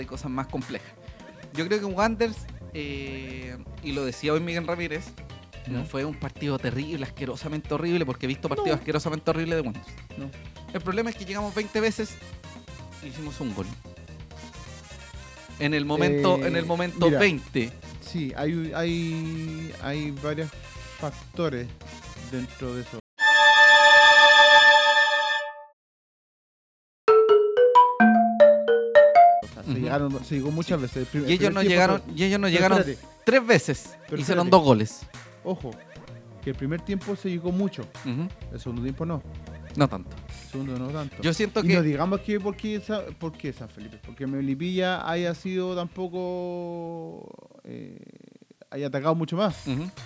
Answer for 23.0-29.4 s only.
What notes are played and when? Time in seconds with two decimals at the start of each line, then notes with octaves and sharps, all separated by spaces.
23.22 D5 A5 D#6 G#6 A6
27.08 A4
27.29 G#4
27.57 B4
27.75 B5
28.00 A3
28.15 F5
28.40 D5
28.68 A#4
28.95 D5
29.15 F5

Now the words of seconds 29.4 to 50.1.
O sea, se, llegaron, se llegó muchas veces. El Y el ellos no llegaron, fue- y ellos no llegaron espérate, tres veces. Pero hicieron dos goles. ojo, que el primer tiempo se llegó mucho. El segundo tiempo no. No tanto. El segundo no tanto. Yo siento y que no digamos que por qué, Sa- por qué San Felipe. Porque Melipilla haya sido tampoco. eh, haya atacado mucho más.